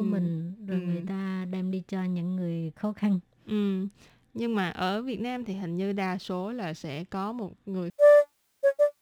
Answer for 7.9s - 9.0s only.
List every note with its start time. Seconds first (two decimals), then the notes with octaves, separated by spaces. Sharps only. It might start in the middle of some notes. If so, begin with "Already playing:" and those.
8.00 D5
8.63 C#5
8.79 D5